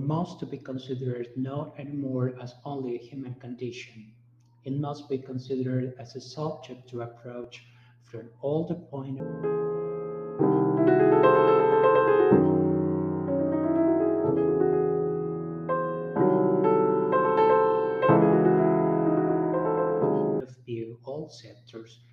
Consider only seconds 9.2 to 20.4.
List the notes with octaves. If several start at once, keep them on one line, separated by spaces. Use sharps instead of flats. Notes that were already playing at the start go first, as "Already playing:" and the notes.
Already playing: D#2 C#3 E3 A4 C5
G#4
C2 C3 D#3
E4
F#4
G#4
A4
C5
A4
A4
A4
A4
C5
C5
G#4
F#4
F#2 D#3 F#3
C#4
D#4
D#4
E4
E4
F#4
G#4
E2 C#3 E3 A4
G#4
F#4
F#4
G#4
C5
C2 C3 D#3 F#3
A4
C5
A4
A4
C5
C5
C#2 C#3 E3 A4
G#4
F#4
F#4
E4
D#4
F#4
F#4
C5
A4
C5
A4
C#2 C3 D#3 F#3 G#4